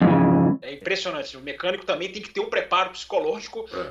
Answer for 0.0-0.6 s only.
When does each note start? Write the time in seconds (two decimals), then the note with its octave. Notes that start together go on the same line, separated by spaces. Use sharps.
0.02 F2
0.04 G#2
0.07 E3
0.10 C#3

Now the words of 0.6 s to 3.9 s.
É impressionante. O mecânico também tem que ter um preparo psicológico, é.